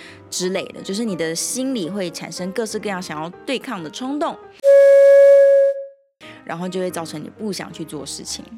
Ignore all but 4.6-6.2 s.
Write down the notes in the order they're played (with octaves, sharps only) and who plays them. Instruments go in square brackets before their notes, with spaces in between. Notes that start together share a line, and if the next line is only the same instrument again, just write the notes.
[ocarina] C#5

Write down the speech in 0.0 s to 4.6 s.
之类的，就是你的心里会产生各式各样想要对抗的冲动，